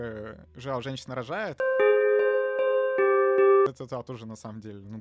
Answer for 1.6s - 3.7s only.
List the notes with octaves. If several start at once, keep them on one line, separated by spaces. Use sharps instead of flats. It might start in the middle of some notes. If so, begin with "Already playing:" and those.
Already playing: C5
G#4
C5
C5
G4
G4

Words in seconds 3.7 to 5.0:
это то тоже на самом деле, ну,